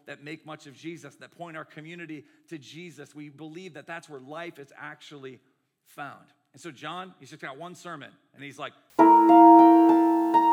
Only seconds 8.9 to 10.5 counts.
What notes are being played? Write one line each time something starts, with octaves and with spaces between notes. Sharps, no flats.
A3 E4 A#4
F5
G5
A5
A#5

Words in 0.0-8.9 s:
that make much of Jesus, that point our community to Jesus. We believe that that's where life is actually found. And so, John, he's just got one sermon, and he's like,